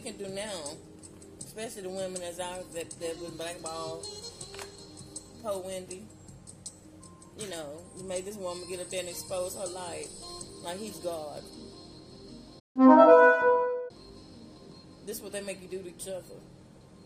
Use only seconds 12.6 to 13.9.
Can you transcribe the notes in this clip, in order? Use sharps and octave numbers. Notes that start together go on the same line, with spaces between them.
C4
D#4
E5
B4